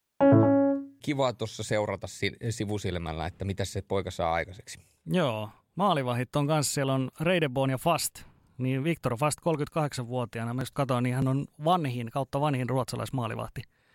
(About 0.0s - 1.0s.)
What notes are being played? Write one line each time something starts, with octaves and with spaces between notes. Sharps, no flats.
C#4
A2
C#4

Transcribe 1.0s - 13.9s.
kiva tuossa seurata sivusilmällä, että mitä se poika saa aikaiseksi. Joo, maalivahit on kanssa, siellä on Reidebon ja Fast, niin Viktor Fast 38-vuotiaana, mä just katsoin, niin hän on vanhin, kautta vanhin ruotsalaismaalivahti